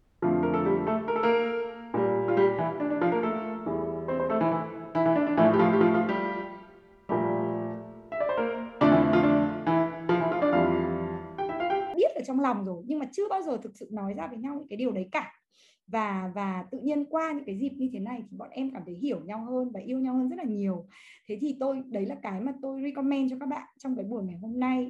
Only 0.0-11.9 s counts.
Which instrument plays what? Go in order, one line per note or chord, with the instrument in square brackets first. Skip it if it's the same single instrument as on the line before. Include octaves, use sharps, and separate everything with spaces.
[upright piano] F2 D3 F3 A3 F4
A#4
A4
G3 G4
A3 A4
A#4
A4
A#3 A#4
A#2 G3
F4
G3 G4
E3 E4
D4
D4
F3 F4
A#3 A#4
A3 A4
E2 E3 G3
C4 C5
C4 C5
A3 A4
E3 E4
E3 E4
E3 E4
E3 E4
D4
D4
A2 E3 F3 A3 E4
G4
F3 F4
G4
F3 F4
F3 F4
G3 G4
A#2 F3 G3 A3 G4
E5
D5
C5
A#3 A#4
F2 D3 F3 A3 D4 D5
E3 E4
F3 F4
D4
E3 E4
F3 F4
E3 E4
F3 F4
D4 D5
F2 E3 G3 F4 F5
G4 G5
E4 E5
F4 F5
G4 G5